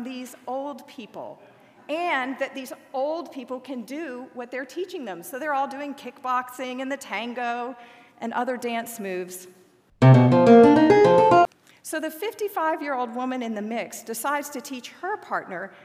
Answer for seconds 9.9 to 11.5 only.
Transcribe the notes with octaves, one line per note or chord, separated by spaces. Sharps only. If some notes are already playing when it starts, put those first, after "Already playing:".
C3
B2
F3
A#3
D4
D#4
G#4
F3
A4
F4